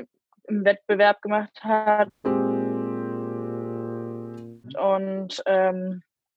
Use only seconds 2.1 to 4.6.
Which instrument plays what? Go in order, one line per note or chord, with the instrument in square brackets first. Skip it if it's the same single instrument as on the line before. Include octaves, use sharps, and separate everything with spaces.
[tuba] A#2 [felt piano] G#3 C4 G4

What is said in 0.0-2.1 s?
im Wettbewerb gemacht hat.